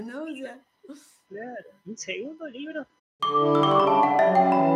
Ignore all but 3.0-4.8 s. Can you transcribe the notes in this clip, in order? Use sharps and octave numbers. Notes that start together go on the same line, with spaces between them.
D3 D6
E4
G3 E6
D6
C#3 C#6
B5
D4 A5
G3 F#5
F#3 E5
C#4 G5
E3 B5